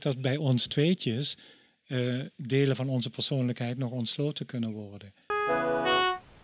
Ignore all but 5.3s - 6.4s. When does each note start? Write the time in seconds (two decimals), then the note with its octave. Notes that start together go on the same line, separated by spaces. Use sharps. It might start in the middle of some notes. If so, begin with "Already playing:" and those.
Already playing: G#4
5.47 C#3 E3 B3
5.83 F#4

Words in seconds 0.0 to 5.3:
dat bij ons tweetjes eh, delen van onze persoonlijkheid nog ontsloten kunnen worden.